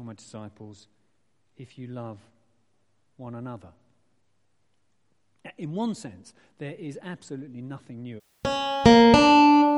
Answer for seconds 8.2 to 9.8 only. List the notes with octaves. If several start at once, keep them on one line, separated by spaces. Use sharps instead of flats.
C#4
A#3
D4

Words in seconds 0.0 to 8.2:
my disciples if you love one another. In one sense, there is absolutely nothing new